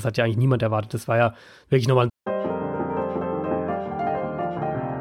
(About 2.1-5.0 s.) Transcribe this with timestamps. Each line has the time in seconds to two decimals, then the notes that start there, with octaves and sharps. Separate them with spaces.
2.26 G3 C5 D#5
2.44 F2
2.50 A#4
2.61 D3
2.74 A#4
2.79 F2
2.89 A#4
2.97 G3 A4 C5
3.15 F2
3.21 A4 C5
3.33 D#3
3.44 C5 D#5
3.51 F2
3.68 G3 D5 F5
3.85 D#2
3.91 G5
3.99 F5
4.03 D3 D#5 G5
4.15 C5 D#5
4.21 D#2
4.38 F3 D5 F5
4.57 D2
4.62 D#5 G5
4.75 C3